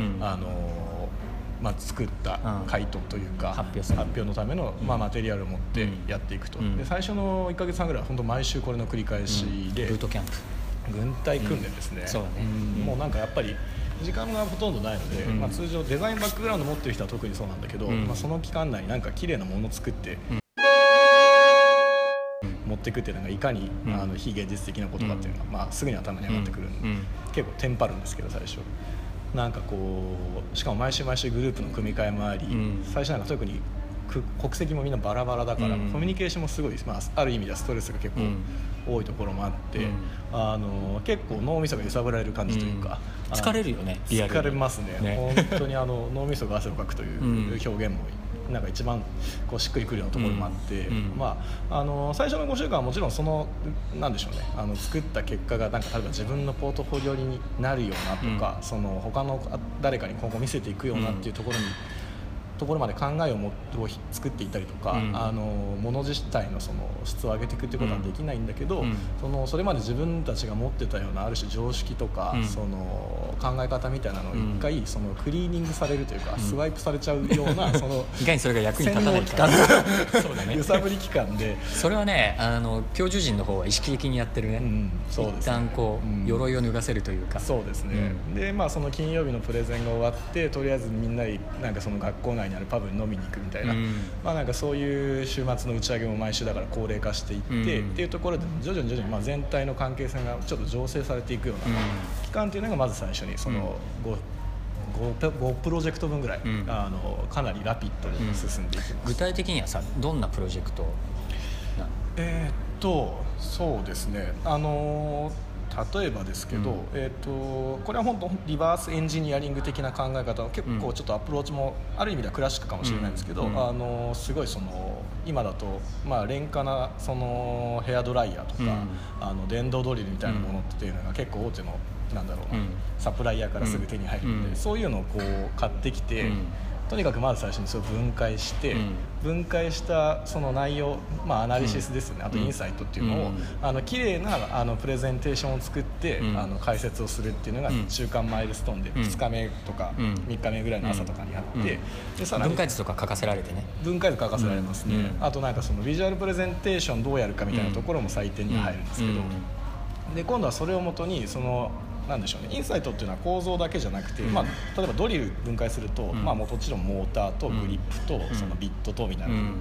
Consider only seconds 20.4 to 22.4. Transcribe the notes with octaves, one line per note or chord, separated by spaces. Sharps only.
C#5 G#5